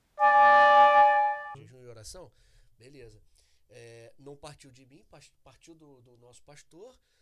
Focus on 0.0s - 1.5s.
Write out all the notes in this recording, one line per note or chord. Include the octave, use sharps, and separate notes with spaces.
D5 G#5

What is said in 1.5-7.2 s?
jejum e oração. Beleza. É, não partiu de mim, partiu do, do nosso pastor,